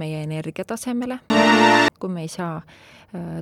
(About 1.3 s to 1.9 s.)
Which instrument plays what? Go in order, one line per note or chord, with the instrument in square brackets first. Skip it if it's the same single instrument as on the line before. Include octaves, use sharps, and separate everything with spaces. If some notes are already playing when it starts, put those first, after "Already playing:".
Already playing: [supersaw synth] A#2 A3 D4 A5 A#5